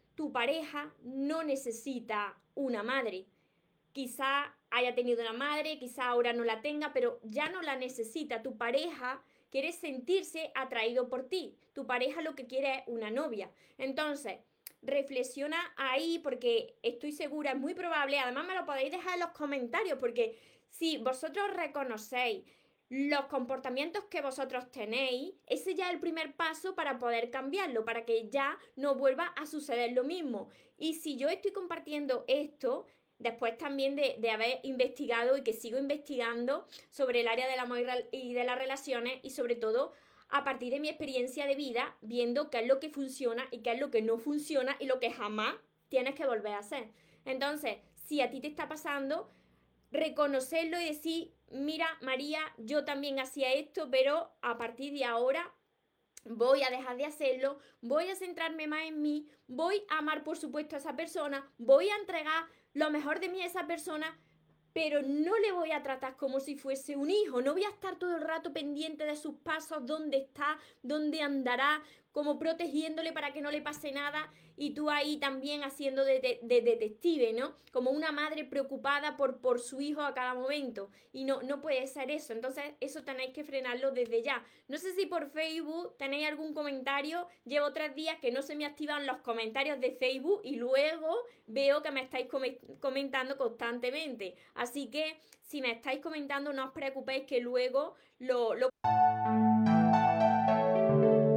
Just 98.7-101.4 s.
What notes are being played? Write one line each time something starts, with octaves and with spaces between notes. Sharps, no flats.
A2 F#5 A5
A3
E3 E5 G5
F#5 A5
E3
E5 G5
A3 C#5 E5
G4
D3
A4